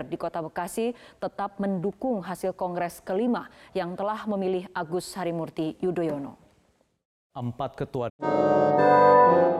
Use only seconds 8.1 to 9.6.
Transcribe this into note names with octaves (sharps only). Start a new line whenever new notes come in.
G#1 D3 F#3 D#4
G2 B3 C5 A5
F#2 E3 F3